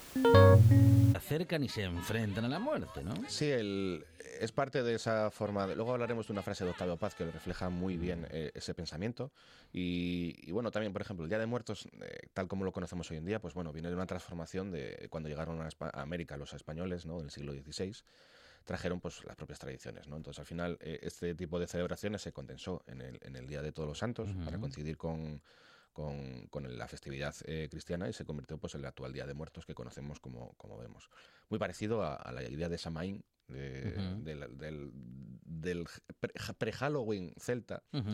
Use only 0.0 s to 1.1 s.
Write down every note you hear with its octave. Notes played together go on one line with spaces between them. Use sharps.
C4
A#4
G2 C#5
A#2
C#4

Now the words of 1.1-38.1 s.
acercan y se enfrentan a la muerte, ¿no? Sí, el, es parte de esa forma. De, luego hablaremos de una frase de Octavio Paz que refleja muy bien eh, ese pensamiento. Y, y, bueno, también, por ejemplo, el Día de Muertos, eh, tal como lo conocemos hoy en día, pues bueno, viene de una transformación de cuando llegaron a, América los españoles, ¿no? En el siglo XVI trajeron pues las propias tradiciones, ¿no? Entonces al final eh, este tipo de celebraciones se condensó en el, en el Día de Todos los Santos para coincidir con, con, con la festividad eh, cristiana y se convirtió pues en el actual Día de Muertos que conocemos como, como vemos. Muy parecido a, a la idea de Samaín, de- del, del, del pre- pre-Halloween celta,